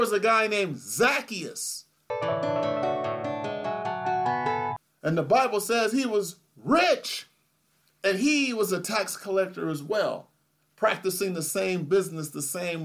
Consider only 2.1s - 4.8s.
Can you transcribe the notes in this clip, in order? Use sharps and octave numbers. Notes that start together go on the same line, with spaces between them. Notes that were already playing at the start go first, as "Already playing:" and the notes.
Already playing: A4 B4 D5
E3 D5
C#5 E5
D4
C#5 E5
A3
E5
F#4 D5 F#5
A2
D4
G#3
F#3 E5 G#5
F#3 F#5 A5
F#4 F#5 A5
B3 G#5 B5
A4 G#5 B5